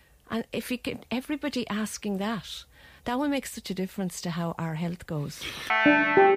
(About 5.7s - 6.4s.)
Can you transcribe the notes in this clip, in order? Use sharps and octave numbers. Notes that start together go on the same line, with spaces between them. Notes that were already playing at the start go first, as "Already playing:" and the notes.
Already playing: A3 F#5
D4
G4